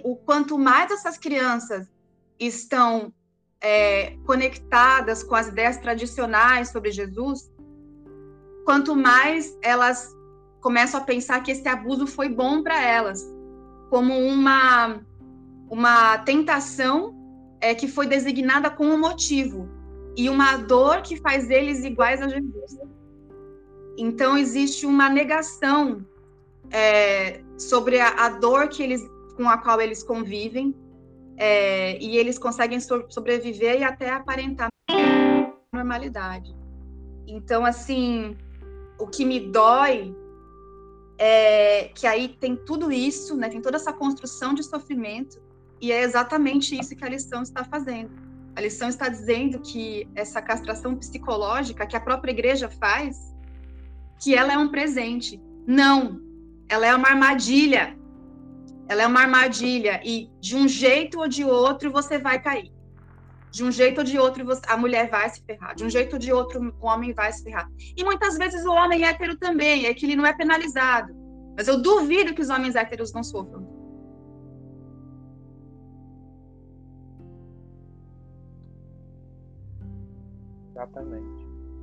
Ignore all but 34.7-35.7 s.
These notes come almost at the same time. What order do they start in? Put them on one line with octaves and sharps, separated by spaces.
E4 G4 D4 C4